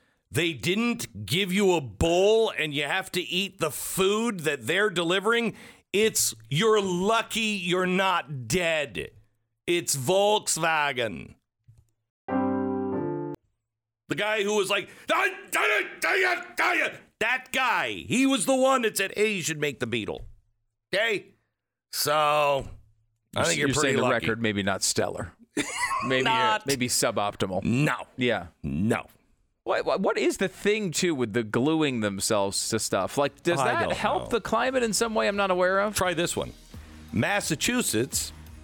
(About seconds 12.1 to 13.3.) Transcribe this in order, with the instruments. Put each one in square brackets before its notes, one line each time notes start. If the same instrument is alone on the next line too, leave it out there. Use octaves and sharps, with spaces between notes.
[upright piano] G2 G3 C4 G4
D3 F3 D4